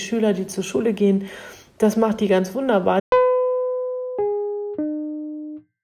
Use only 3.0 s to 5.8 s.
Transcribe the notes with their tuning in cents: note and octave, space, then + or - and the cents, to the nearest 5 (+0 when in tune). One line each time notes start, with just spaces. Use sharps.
B4 +35
G#4 -15
D#4 -45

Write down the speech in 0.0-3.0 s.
Schüler, die zur Schule gehen, das macht die ganz wunderbar.